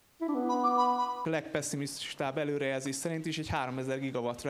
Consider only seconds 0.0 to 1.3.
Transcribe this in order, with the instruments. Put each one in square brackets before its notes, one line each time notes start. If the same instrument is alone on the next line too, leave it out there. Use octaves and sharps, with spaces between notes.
[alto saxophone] E4
D4
B3
[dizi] B5
D6
B5
B5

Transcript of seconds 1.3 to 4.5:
a legpesszimistább előrejelzés szerint is egy 3000 gigawattra